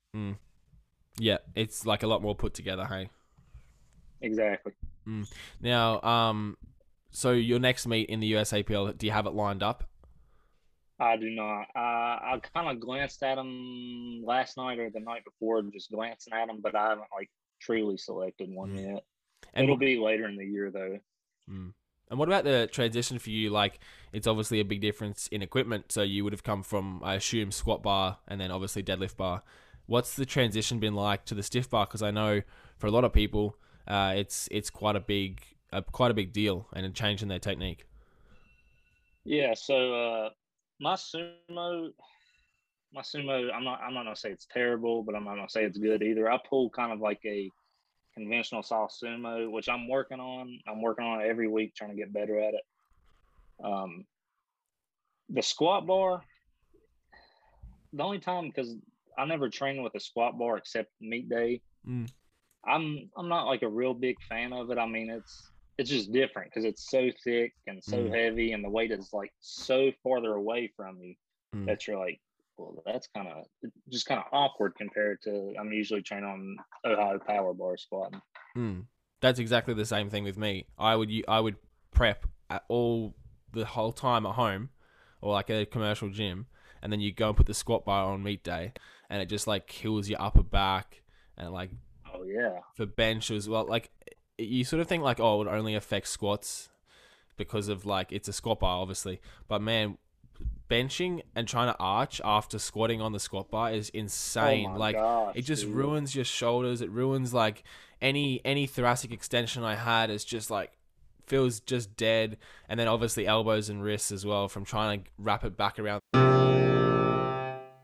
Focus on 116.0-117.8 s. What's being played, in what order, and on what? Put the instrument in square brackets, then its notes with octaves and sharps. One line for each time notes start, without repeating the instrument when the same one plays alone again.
[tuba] A#1 [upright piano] C3